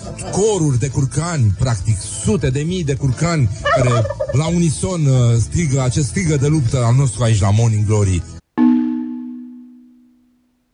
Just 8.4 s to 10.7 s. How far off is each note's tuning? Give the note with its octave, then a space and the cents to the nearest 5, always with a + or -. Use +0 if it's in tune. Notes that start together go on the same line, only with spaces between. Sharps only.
B3 +0 D#4 +0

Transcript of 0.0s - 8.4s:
coruri de curcani, practic sute de mii de curcani care la unison uh, strigă acest strigă de luptă al nostru aici la Morning Glory.